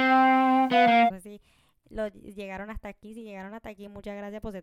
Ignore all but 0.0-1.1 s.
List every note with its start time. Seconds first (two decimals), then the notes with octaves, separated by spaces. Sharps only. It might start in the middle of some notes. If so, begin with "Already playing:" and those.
Already playing: C4
0.08 G5
0.71 B3 F5
0.88 A#3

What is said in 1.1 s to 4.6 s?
sé si lo llegaron hasta aquí, si llegaron hasta aquí, muchas gracias por ser